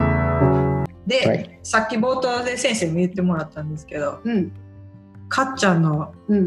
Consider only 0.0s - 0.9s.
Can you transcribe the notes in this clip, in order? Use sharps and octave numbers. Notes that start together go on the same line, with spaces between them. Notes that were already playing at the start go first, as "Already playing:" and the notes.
Already playing: E2 C#3 E3 A3 E5
C#3 F#3 C#4